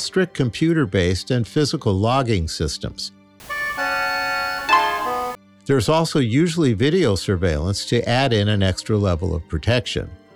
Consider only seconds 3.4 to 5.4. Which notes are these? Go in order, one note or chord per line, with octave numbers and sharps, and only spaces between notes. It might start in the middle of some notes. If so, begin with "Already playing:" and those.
D5 C#6
C#4 F#5 A5
D#4 F4 G#4 A5 C6
B3